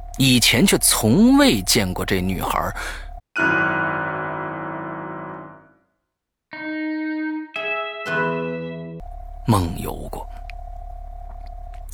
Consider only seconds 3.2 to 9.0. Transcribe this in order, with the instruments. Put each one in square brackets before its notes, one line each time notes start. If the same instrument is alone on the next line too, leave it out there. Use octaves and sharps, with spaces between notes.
[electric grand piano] G#1 F#2 E4 F6 F#6 D#7
[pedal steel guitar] D#4
[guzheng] G#4 [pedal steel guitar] E5
[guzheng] E2 B4 C6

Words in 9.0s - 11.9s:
梦游过。